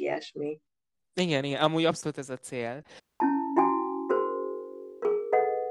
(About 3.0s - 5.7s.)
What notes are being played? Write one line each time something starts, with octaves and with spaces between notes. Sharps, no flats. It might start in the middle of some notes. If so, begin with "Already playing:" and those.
C#4 E4 A5
E4 F#4 G5 G#5 D6
F#4 G#4 A#4 C5
G#4 A#4
A4 B4 D#5 F#5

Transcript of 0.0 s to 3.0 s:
ilyesmi. Igen, igen, amúgy abszolút ez a cél.